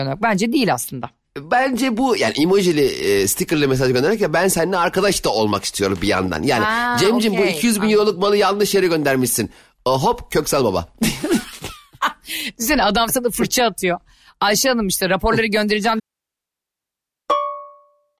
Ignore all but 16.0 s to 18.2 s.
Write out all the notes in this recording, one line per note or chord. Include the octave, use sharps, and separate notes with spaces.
D5 C#6